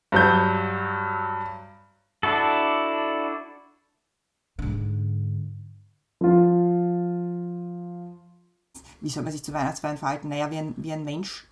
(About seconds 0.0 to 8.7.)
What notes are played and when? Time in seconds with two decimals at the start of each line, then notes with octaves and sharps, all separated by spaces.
0.12 G2 F#3 G6
2.23 D4 E4 F#4 A4
4.59 G#2 D3
6.21 F3 F4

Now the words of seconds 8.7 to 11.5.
wie soll man sich zu Weihnachtsfeiern verhalten? Naja, wie ein, wie ein Mensch.